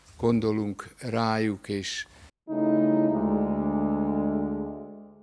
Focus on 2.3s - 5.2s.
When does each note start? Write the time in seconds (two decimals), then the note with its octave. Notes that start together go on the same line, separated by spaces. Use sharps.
2.49 C#3 G3 A3 D#4 E4
3.11 D2 D3 G#3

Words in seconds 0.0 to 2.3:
gondolunk rájuk, és